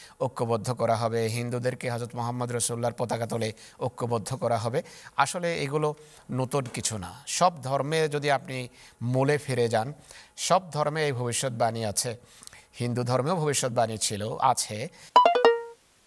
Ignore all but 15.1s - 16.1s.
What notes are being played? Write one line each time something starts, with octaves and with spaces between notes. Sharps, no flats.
B5
F5
B4
A#4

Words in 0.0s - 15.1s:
ঐক্যবদ্ধ করা হবে। হিন্দুদেরকে হজরত মোহাম্মদ রসুল্লার পতাকা তলে ঐক্যবদ্ধ করা হবে। আসলে এগুলো নতুন কিছু না। সব ধর্মে যদি আপনি মূলে ফিরে যান, সব ধর্মে এই ভবিষ্যৎবাণী আছে। হিন্দু ধর্মেও ভবিষ্যৎবাণী ছিল, আছে।